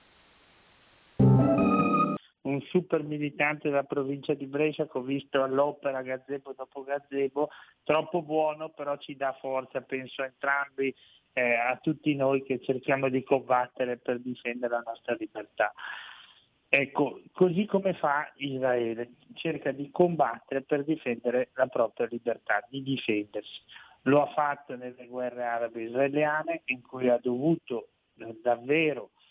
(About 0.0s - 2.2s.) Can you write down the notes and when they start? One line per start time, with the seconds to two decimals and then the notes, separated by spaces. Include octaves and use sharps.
1.20 C3 G3 C4 G#4 A4
1.39 B3 C#4 D4 E5
1.58 G3 A#3 D#6
1.79 E3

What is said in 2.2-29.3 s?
un super militante della provincia di Brescia che ho visto all'opera gazebo dopo gazebo, troppo buono, però ci dà forza, penso a entrambi, eh, a tutti noi che cerchiamo di combattere per difendere la nostra libertà. Ecco, così come fa Israele, cerca di combattere per difendere la propria libertà, di difendersi. Lo ha fatto nelle guerre arabe israeliane in cui ha dovuto eh, davvero